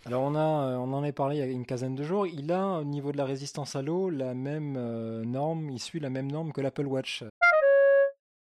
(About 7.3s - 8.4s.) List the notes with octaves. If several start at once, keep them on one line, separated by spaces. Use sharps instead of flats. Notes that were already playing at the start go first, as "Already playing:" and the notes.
F5
D#5
C#5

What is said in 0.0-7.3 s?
Alors on a, euh, on en est parlé il y a une quinzaine de jours. Il a au niveau de la résistance à l'eau la même euh, norme, il suit la même norme que l'Apple Watch.